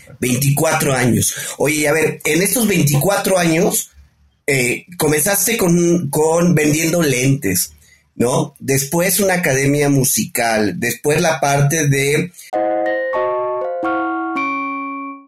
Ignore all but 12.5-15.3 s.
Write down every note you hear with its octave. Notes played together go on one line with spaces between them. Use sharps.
E4 C5 D#5 F#5
C5 A#6
F#4 D#5 A5 C#6
C5 F5
E4 F#5 C#6 F6
C#4 C#6 D7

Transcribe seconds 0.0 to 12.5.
24 años. Oye, a ver, en estos 24 años eh, comenzaste con, con vendiendo lentes. ¿No? Después una academia musical, después la parte de